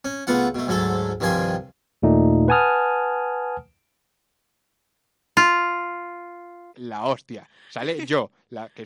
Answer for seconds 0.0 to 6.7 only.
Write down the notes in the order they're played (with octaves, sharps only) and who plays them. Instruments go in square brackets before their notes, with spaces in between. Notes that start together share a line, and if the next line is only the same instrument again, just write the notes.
[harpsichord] C#4
C#2 A3 B3 F4 F#5
B2 A3
D2 G#2 F#3 A3 A4
C2 G2 D#3 F3 G#5 C6
[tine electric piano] D#2 A#2 A3 D#4
B4 F#5 G#5 A5 D#6 F6
[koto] F4